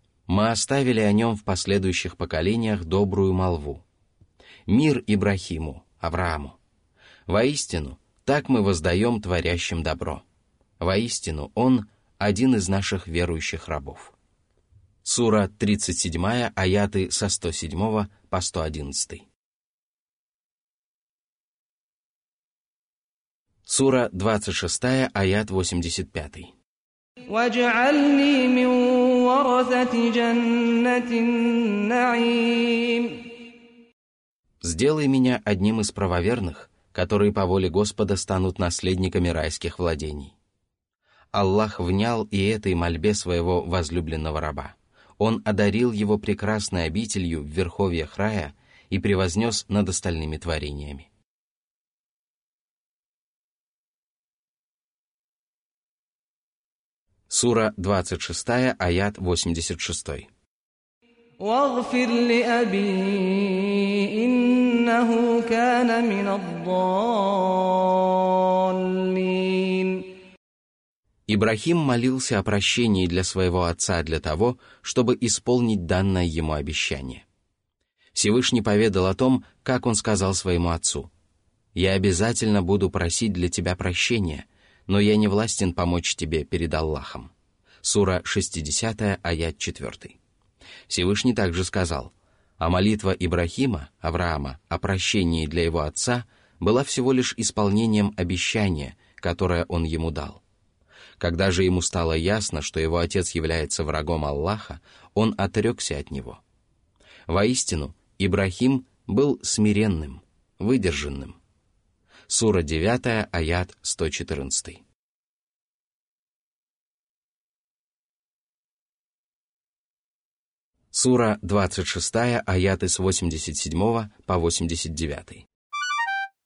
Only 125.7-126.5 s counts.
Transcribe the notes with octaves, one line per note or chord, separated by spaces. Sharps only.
D6
F#6
D6
A#5
G5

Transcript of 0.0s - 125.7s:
Мы оставили о нем в последующих поколениях добрую молву. Мир Ибрахиму, Аврааму. Воистину, так мы воздаем творящим добро». Воистину, он– один из наших верующих рабов. Сура 37, аяты со 107 по 111. Сура 26, аят 85. «Сделай меня одним из правоверных, которые по воле Господа станут наследниками райских владений». Аллах внял и этой мольбе своего возлюбленного раба. Он одарил его прекрасной обителью в верховьях рая и превознес над остальными творениями. Сура 26, аят 86. واغفر لأبي إنه كان من الضالين Ибрахим молился о прощении для своего отца для того, чтобы исполнить данное ему обещание. Всевышний поведал о том, как он сказал своему отцу, «Я обязательно буду просить для тебя прощения, но я не властен помочь тебе перед Аллахом». Сура 60, аят 4. Всевышний также сказал, а молитва Ибрахима, Авраама, о прощении для его отца была всего лишь исполнением обещания, которое он ему дал– когда же ему стало ясно, что его отец является врагом Аллаха, он отрекся от него. Воистину, Ибрахим был смиренным, выдержанным. Сура 9, аят 114. Сура 26, аяты с 87 по 89.